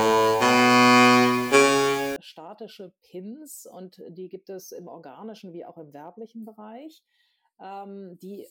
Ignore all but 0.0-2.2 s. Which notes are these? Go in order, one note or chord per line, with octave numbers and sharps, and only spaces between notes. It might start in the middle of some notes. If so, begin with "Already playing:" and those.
Already playing: A2
B2
C#3